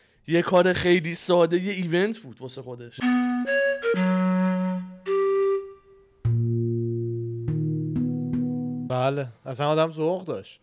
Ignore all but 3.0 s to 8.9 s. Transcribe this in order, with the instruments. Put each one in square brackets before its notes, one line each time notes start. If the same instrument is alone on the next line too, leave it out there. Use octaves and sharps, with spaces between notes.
[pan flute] B3
C#5
A#4
F#3
G4
[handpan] A#2
D#3
B3
B3